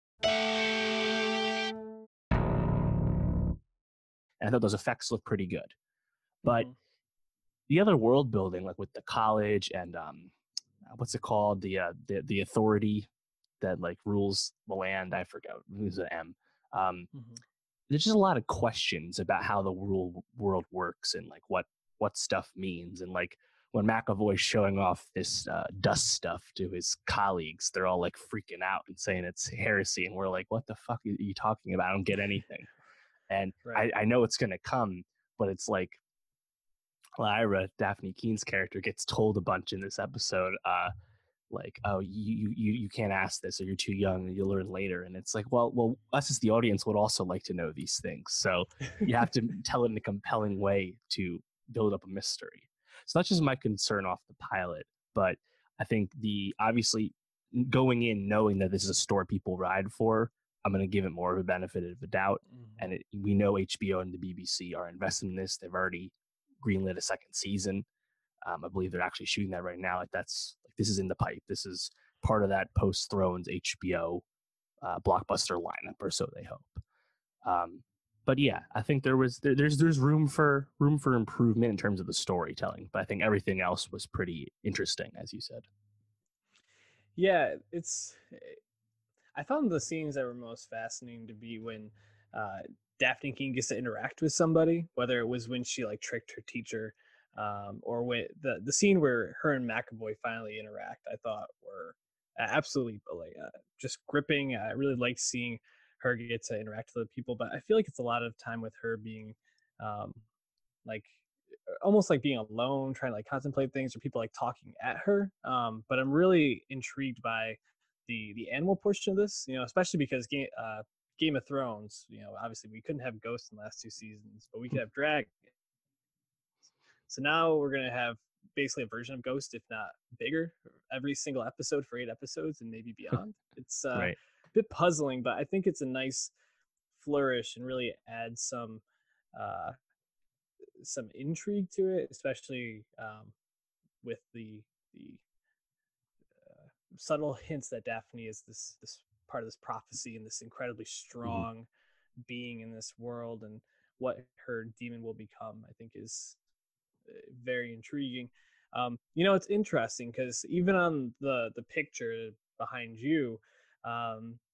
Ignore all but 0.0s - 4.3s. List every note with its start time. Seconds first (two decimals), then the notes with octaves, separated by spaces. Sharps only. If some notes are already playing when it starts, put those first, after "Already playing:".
0.24 A3 G4 E5 F#5
2.31 D1 A#1